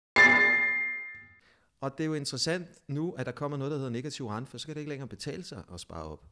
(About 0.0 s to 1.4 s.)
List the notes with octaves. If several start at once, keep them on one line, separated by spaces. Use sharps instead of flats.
A6 C7